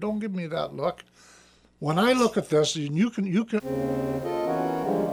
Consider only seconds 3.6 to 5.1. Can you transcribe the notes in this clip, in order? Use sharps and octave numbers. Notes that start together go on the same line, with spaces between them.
D#2 C#3 C4
F4 A4 D#5
E3 B3 C#4 F#4 A#4
D3 F3 G3 G#3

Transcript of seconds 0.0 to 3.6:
Don't give me that look. When I look at this, and you can, you can.